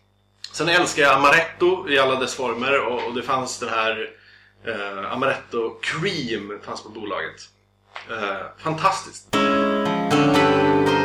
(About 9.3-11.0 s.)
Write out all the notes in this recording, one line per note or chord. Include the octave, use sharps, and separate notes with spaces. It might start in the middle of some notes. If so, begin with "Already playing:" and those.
G#3 C#4 E4
F3
D3 C4 C#4
G2 G4 A4 B4 B5
A#4 C5 D#5 C6